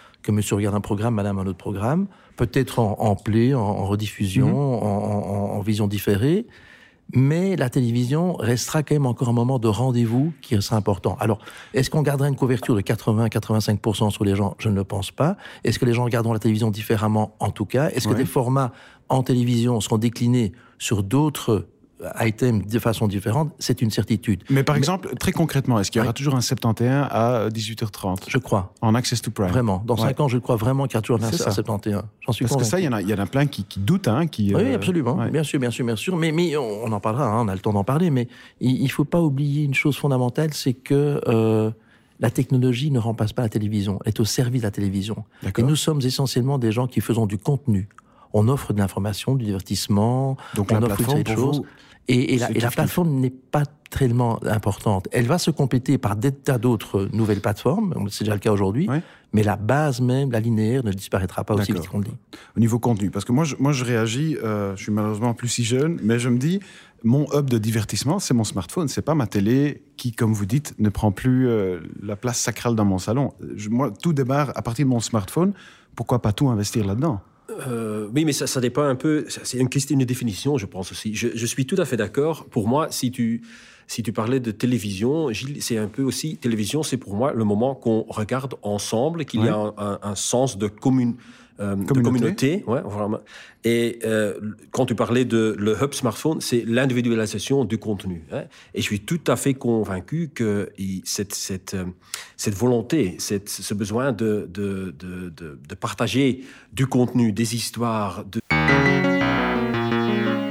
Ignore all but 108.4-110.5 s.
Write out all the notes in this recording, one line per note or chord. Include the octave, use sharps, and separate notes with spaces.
D#2 C#7
C#3 B6
F#3 B6
C#4
B1
B2
A#3
A#2
A#2
G#3
C#4